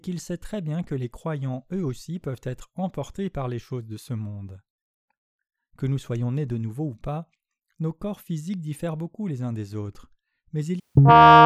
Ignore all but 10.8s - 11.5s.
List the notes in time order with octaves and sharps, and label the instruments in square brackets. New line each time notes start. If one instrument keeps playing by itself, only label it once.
[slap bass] C#3
[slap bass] D#3 [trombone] A#3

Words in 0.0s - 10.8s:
qu'il sait très bien que les croyants eux aussi peuvent être emportés par les choses de ce monde. Que nous soyons nés de nouveau ou pas, nos corps physiques diffèrent beaucoup les uns des autres, mais il